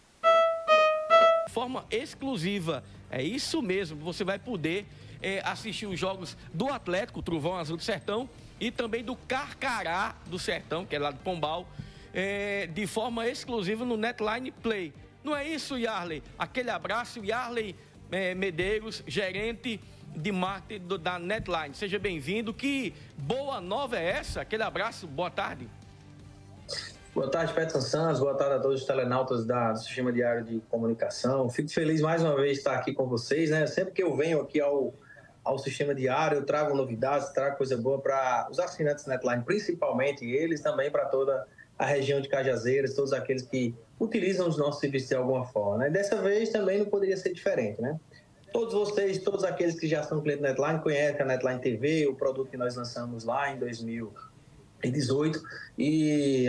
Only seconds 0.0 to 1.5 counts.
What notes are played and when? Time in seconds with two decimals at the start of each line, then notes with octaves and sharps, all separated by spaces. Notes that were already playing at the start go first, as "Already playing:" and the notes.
0.24 E5
0.68 D#5
1.11 E5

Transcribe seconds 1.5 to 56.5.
forma exclusiva. É isso mesmo, você vai poder é, assistir os jogos do Atlético, Trovão Azul do Sertão, e também do Carcará do Sertão, que é lá do Pombal, é, de forma exclusiva no Netline Play. Não é isso, Yarley? Aquele abraço, Yarley é, Medeiros, gerente de marketing da Netline. Seja bem-vindo. Que boa nova é essa? Aquele abraço, boa tarde. Boa tarde, Peterson Santos. Boa tarde a todos os telenautas da, do Sistema Diário de Comunicação. Fico feliz mais uma vez de estar aqui com vocês. Né? Sempre que eu venho aqui ao, ao Sistema Diário, eu trago novidades, trago coisa boa para os assinantes Netline, principalmente eles, também para toda a região de Cajazeiras, todos aqueles que utilizam os nossos serviços de alguma forma. Né? Dessa vez também não poderia ser diferente. Né? Todos vocês, todos aqueles que já são clientes Netline, conhecem a Netline TV, o produto que nós lançamos lá em 2000 2018 e